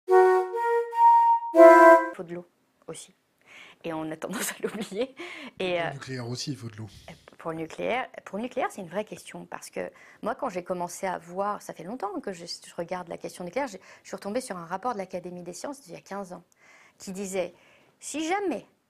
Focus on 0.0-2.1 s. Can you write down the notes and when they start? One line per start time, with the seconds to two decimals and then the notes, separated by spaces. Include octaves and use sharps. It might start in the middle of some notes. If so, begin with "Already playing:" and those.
0.08 F#4 A#4
0.53 A#4
0.92 A#5
1.54 E4 F4 C5 E5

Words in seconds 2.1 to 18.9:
faut de l'eau aussi. Et on a tendance à l'oublier. Et pour le euh, nucléaire aussi, il faut de l'eau. Pour le nucléaire, pour le nucléaire, c'est une vraie question parce que moi, quand j'ai commencé à voir, ça fait longtemps que je, regarde la question nucléaire, je, je suis retombée sur un rapport de l'Académie des sciences d'il y a 15 ans qui disait si jamais